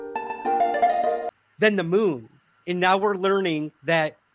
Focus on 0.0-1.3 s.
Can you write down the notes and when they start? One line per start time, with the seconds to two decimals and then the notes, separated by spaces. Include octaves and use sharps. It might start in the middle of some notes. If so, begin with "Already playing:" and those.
Already playing: D4 G4 A#4
0.15 A5
0.30 A5
0.45 D4 F4 A#4 G5
0.60 F5
0.74 D5
0.82 F5
0.89 D#5
1.03 F4 A#4 D#5